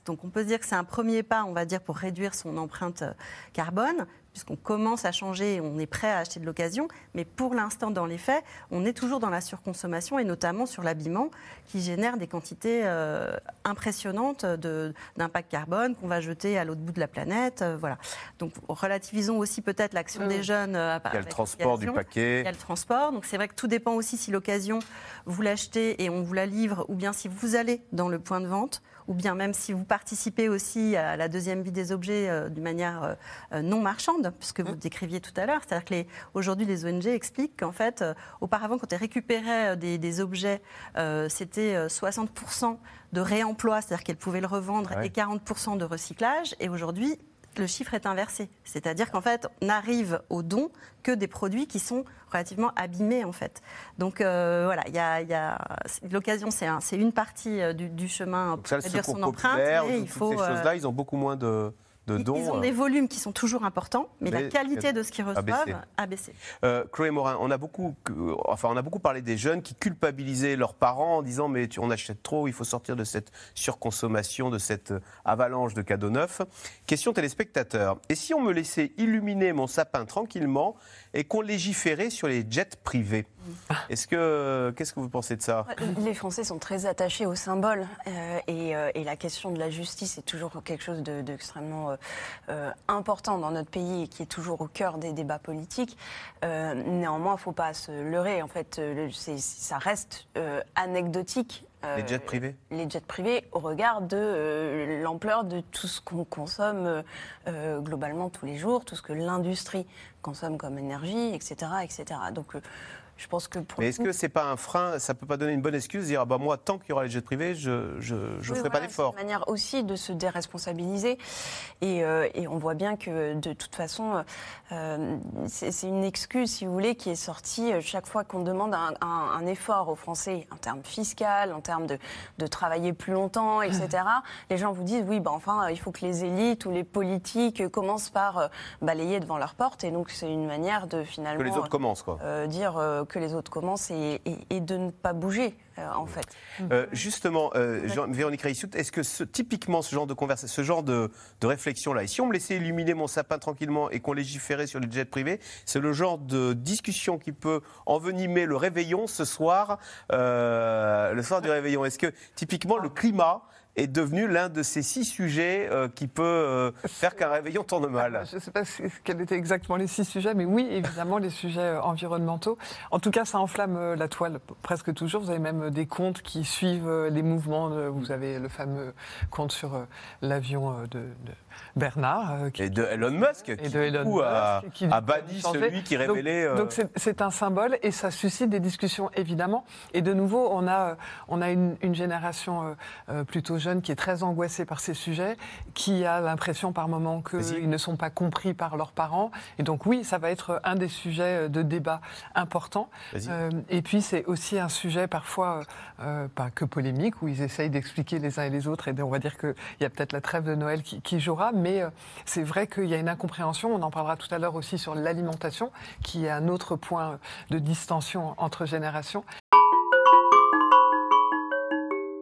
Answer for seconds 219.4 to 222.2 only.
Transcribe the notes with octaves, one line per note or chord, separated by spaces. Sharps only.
G#4 A5 B5
F4
C5
B5 C#6
F4
G#4 C6 D6
D#4
C6
C5 B5 C#6
D#4
G#4 B5 C#6
D#4
C#5
D#4
G4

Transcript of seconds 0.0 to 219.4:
Donc on peut dire que c'est un premier pas, on va dire, pour réduire son empreinte euh, carbone, puisqu'on commence à changer et on est prêt à acheter de l'occasion. Mais pour l'instant, dans les faits, on est toujours dans la surconsommation et notamment sur l'habillement qui génère des quantités euh, impressionnantes d'impact carbone qu'on va jeter à l'autre bout de la planète. euh, voilà. Donc relativisons aussi peut-être l'action des jeunes. euh, Il y a le transport du paquet. Il y a le transport. Donc c'est vrai que tout dépend aussi si l'occasion, vous l'achetez et on vous la livre, ou bien si vous allez dans le point de vente, ou bien même si vous participez aussi à la deuxième vie des objets euh, d'une manière non marchande, puisque vous décriviez tout à l'heure. C'est-à-dire que les- aujourd'hui, les ONG expliquent qu'en fait, euh, auparavant, quand ils récupéraient euh, des, des objets, euh, c'était euh, 60% de réemploi, c'est-à-dire qu'elles pouvaient le revendre, Ouais. et 40% de recyclage. Et aujourd'hui, le chiffre est inversé. C'est-à-dire qu'en fait, on n'arrive au don que des produits qui sont relativement abîmés, en fait. Donc euh, voilà, il y a, il y a- l'occasion, c'est un- c'est une partie du, du chemin pour réduire son empreinte, toutes il faut... ces choses-là, ils ont beaucoup moins de, de dons. ils ont euh. des volumes qui sont toujours importants, mais, Mais la qualité de ce qu'ils reçoivent a baissé. Euh, Chloé Morin, on a beaucoup, enfin, on a beaucoup parlé des jeunes qui culpabilisaient leurs parents en disant mais tu- on achète trop, il faut sortir de cette surconsommation, de cette euh, avalanche de cadeaux neufs. Question téléspectateur. Et si on me laissait illuminer mon sapin tranquillement et qu'on légiférait sur les jets privés Est-ce que qu'est-ce que vous pensez de ça? Les Français sont très attachés au symbole euh, et, euh, et la question de la justice est toujours quelque chose de- d'extrêmement euh, euh, important dans notre pays et qui est toujours au cœur des débats politiques. Euh, néanmoins, il ne faut pas se leurrer. En fait, le- ça reste euh, anecdotique. Euh, Les jets privés les jets privés au regard de euh, l'ampleur de tout ce qu'on consomme euh, euh, globalement tous les jours, tout ce que l'industrie consomme comme énergie, etc. etc. Donc euh, je pense que pour Mais est-ce que c'est pas un frein Ça peut pas donner une bonne excuse de dire ah bah moi tant qu'il y aura les jets privés, je je, je Oui, ferai pas d'effort. C'est une manière aussi de se déresponsabiliser. Et, euh, et on voit bien que de toute façon, euh, c'est une excuse, si vous voulez, qui est sortie euh, chaque fois qu'on demande un, un- un effort aux Français en termes fiscal, en termes de, de travailler plus longtemps, etc. les gens vous disent oui, bah enfin, il faut que les élites ou les politiques commencent par balayer devant leur porte. Et donc c'est une manière de finalement Que les autres commencent quoi. dire que les autres commencent et, de ne pas bouger, euh, en fait. Euh, justement, euh, Véronique Reissout, est-ce que ce- typiquement ce genre de conversation, ce genre de, réflexion-là, et si on me laissait illuminer mon sapin tranquillement et qu'on légiférait sur les jets privés, c'est le genre de discussion qui peut envenimer le réveillon ce soir, le soir du réveillon Est-ce que typiquement le climat est devenu l'un de ces six sujets euh, qui peut euh, faire qu'un réveillon tourne mal Je ne sais pas quels étaient exactement les six sujets, mais oui, évidemment, les sujets euh, environnementaux. En tout cas, ça enflamme la toile presque toujours. Vous avez même des comptes qui suivent les mouvements. vous avez le fameux compte sur l'avion de, de Bernard. qui- Et de Elon Musk, et qui, de Elon coup, a, Musk, qui, a coup, a banni celui qui révélait... Donc c'est- c'est un symbole et ça suscite des discussions évidemment. Et de nouveau, on a, on a une, une génération plutôt jeune jeune qui est très angoissé par ces sujets, qui a l'impression par moment qu'ils ne sont pas compris par leurs parents. Et donc oui, ça va être un des sujets de débat importants. Euh, et puis c'est aussi un sujet parfois euh, pas que polémique, où ils essayent d'expliquer les uns et les autres. Et on va dire qu'il y a peut-être la trêve de Noël qui, qui jouera, mais euh, c'est vrai qu'il y a une incompréhension. On en parlera tout à l'heure aussi sur l'alimentation, qui est un autre point de distension entre générations.